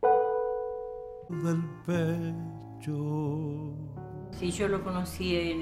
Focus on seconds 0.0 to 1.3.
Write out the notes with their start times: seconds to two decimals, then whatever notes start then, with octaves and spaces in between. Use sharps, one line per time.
0.03 A4 B4 F#5